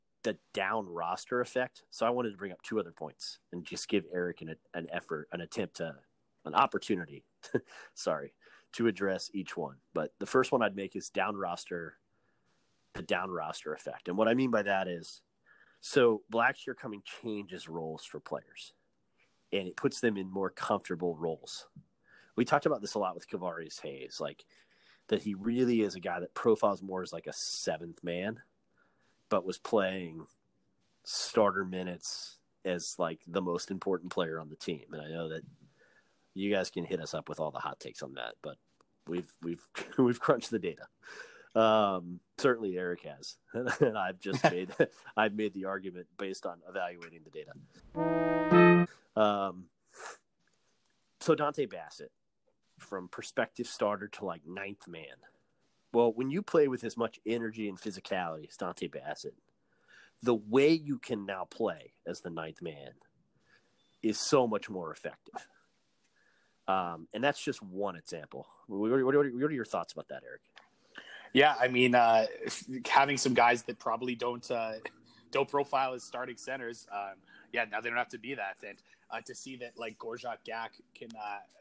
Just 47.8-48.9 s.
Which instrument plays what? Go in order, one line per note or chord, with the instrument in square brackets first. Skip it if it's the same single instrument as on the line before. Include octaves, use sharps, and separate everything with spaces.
[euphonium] E3 [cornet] D#4
[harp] F3 [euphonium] F4 [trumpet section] A4 D#5